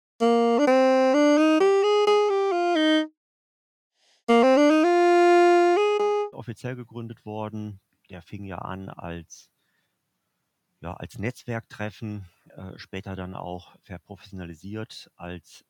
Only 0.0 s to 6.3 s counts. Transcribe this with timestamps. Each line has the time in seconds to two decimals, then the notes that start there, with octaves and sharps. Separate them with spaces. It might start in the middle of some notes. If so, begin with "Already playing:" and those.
0.21 A#3
0.59 D4
0.67 C4
1.14 D4
1.38 D#4
1.60 G4
1.84 G#4
2.07 G#4
2.29 G4
2.52 F4
2.76 D#4
4.29 A#3
4.43 C4
4.57 D4
4.71 D#4
4.84 F4
5.77 G#4
5.99 G#4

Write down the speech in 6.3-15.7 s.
offiziell gegründet worden. der fing ja an als ja, als Netzwerktreffen, äh, später dann auch verprofessionalisiert als